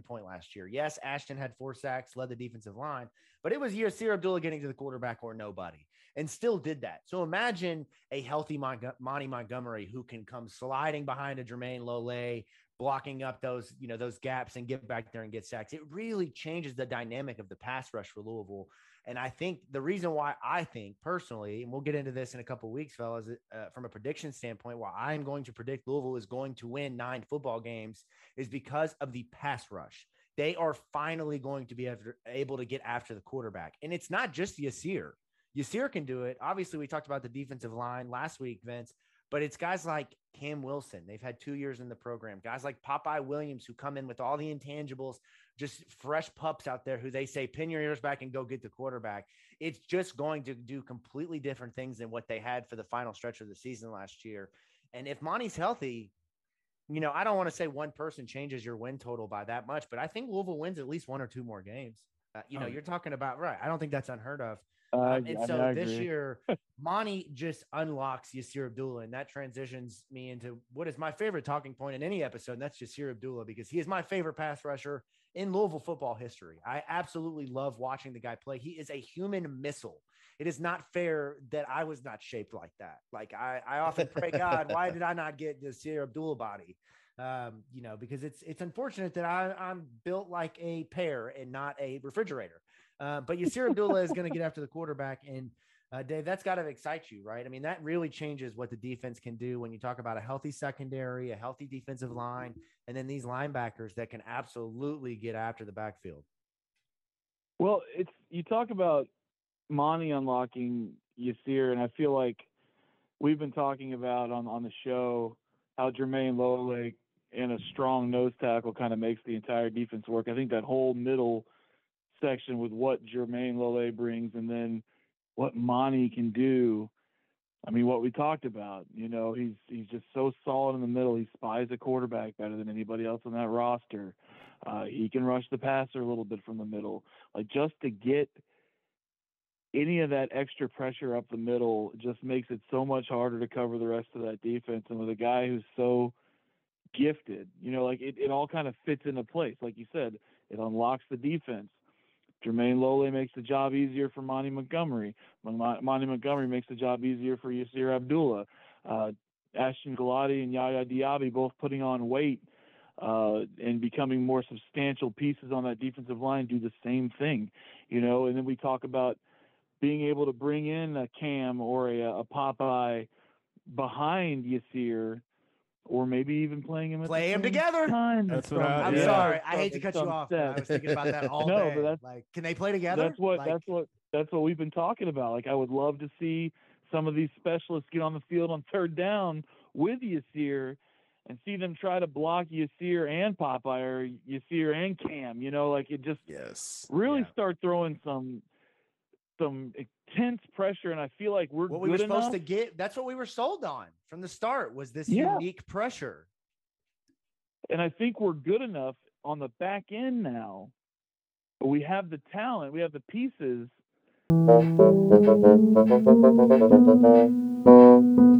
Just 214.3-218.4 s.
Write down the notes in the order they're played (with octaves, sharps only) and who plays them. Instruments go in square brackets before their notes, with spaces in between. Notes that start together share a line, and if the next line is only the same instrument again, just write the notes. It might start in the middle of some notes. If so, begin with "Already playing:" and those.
Already playing: [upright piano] E3
[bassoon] A#2
[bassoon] A2 [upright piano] G3
[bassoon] G#2 [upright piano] G#3
[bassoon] A2
[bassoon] G#2 [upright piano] A3
[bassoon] A2
B2
[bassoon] C3 [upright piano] A#3
[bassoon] C3
B2
C3
A2
[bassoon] G#2 [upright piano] B3
[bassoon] A2
A#2
[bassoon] B2 [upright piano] B3
[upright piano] B3